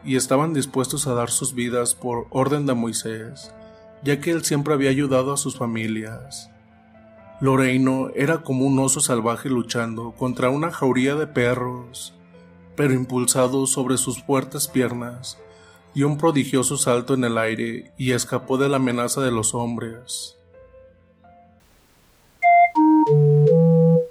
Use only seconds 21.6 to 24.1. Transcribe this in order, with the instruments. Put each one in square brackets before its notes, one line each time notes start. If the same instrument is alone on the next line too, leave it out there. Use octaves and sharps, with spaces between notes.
[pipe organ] F5
D#4
D3
E3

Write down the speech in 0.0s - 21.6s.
y estaban dispuestos a dar sus vidas por orden de Moisés, ya que él siempre había ayudado a sus familias. Loreino era como un oso salvaje luchando contra una jauría de perros, pero impulsado sobre sus fuertes piernas, dio un prodigioso salto en el aire y escapó de la amenaza de los hombres.